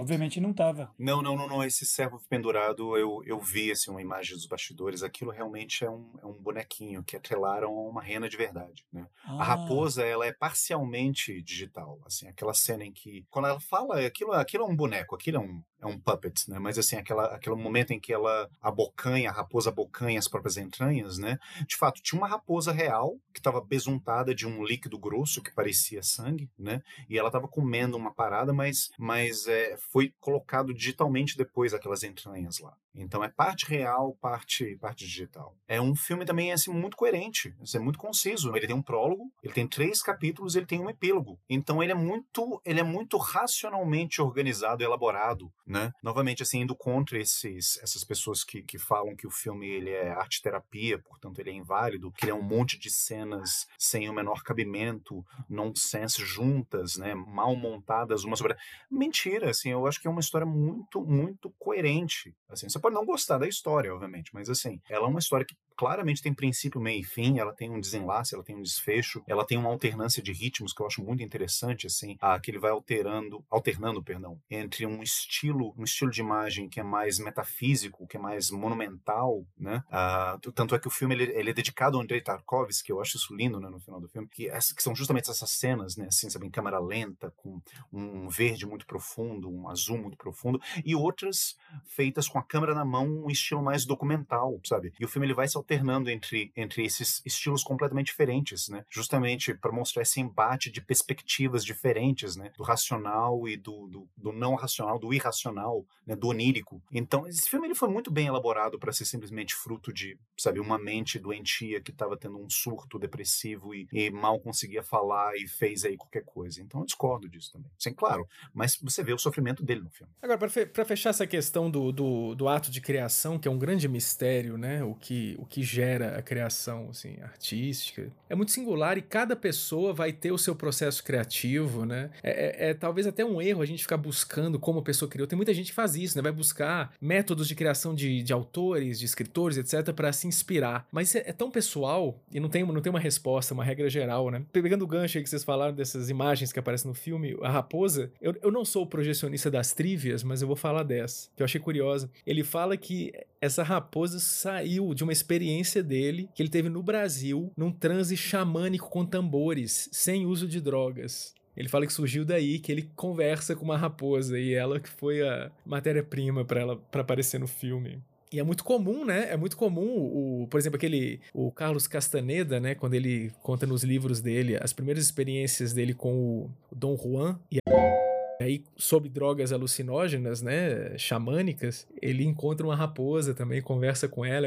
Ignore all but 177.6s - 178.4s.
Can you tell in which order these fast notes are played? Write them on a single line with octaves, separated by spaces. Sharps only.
E5 C5 A5 F#5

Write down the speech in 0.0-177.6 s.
Obviamente não tava. Não, não, não, não. Esse servo pendurado, eu, eu vi assim, uma imagem dos bastidores. Aquilo realmente é um, é um bonequinho que atrelaram a uma rena de verdade. Né? Ah. A raposa, ela é parcialmente digital. Assim, aquela cena em que. Quando ela fala, aquilo, aquilo é um boneco, aquilo é um, é um puppet, né? Mas assim, aquela, aquele momento em que ela abocanha, a raposa abocanha as próprias entranhas, né? De fato, tinha uma raposa real que estava besuntada de um líquido grosso que parecia sangue, né? E ela estava comendo uma parada, mas, mas é, foi colocado digitalmente depois aquelas entranhas lá. Então é parte real, parte, parte digital. É um filme também assim, muito coerente, assim, muito conciso. Ele tem um prólogo, ele tem três capítulos, ele tem um epílogo. Então ele é muito, ele é muito racionalmente organizado elaborado, né? Novamente, assim, indo contra esses, essas pessoas que, que falam que o filme ele é arte terapia, portanto ele é inválido, que ele é um monte de cenas sem o menor cabimento, nonsense juntas, né? Mal montadas uma sobre. Mentira, assim, eu acho que é uma história muito, muito coerente. Assim, você pode não gostar da história, obviamente, mas assim, ela é uma história que claramente tem princípio, meio e fim, ela tem um desenlace, ela tem um desfecho, ela tem uma alternância de ritmos que eu acho muito interessante, assim, a, que ele vai alterando, alternando, perdão, entre um estilo, um estilo de imagem que é mais metafísico, que é mais monumental, né? Ah, tanto é que o filme ele, ele é dedicado ao Andrei Tarkovsky, que eu acho isso lindo, né, no final do filme, que, que são justamente essas cenas, né, assim, sabe, em câmera lenta, com um verde muito profundo, um azul muito profundo, e outras feitas com a câmera na mão, um estilo mais documental, sabe? E o filme ele vai se alternando entre, entre esses estilos completamente diferentes, né? Justamente para mostrar esse embate de perspectivas diferentes, né? Do racional e do, do, do não racional, do irracional, né? Do onírico. Então, esse filme ele foi muito bem elaborado para ser simplesmente fruto de, sabe, uma mente doentia que estava tendo um surto depressivo e, e, mal conseguia falar e fez aí qualquer coisa. Então, eu discordo disso também. Sim, claro. Mas você vê o sofrimento dele no filme. Agora, para fe fechar essa questão do, do, do ato de criação, que é um grande mistério, né? O que, o que gera a criação assim, artística. É muito singular e cada pessoa vai ter o seu processo criativo, né? É, é, é, talvez até um erro a gente ficar buscando como a pessoa criou. Tem muita gente que faz isso, né? Vai buscar métodos de criação de, de autores, de escritores, etc., para se inspirar. Mas é, é, tão pessoal e não tem, não tem uma resposta, uma regra geral, né? Pegando o gancho aí que vocês falaram dessas imagens que aparecem no filme, a raposa, eu, eu não sou o projecionista das trivias, mas eu vou falar dessa, que eu achei curiosa. Ele fala que essa raposa saiu de uma experiência dele que ele teve no Brasil num transe xamânico com tambores, sem uso de drogas. Ele fala que surgiu daí, que ele conversa com uma raposa e ela que foi a matéria-prima para ela para aparecer no filme. E é muito comum, né? É muito comum, o, por exemplo, aquele o Carlos Castaneda, né? Quando ele conta nos livros dele as primeiras experiências dele com o Dom Juan, e